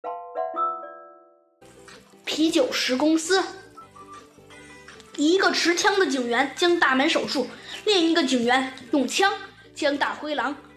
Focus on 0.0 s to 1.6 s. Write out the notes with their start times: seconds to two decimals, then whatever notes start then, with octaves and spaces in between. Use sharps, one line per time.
0.04 B4 F5 G5 A5 C6
0.35 B4 D5 E5 F#5 C6
0.54 E4 F4 D#6 E6
0.83 D5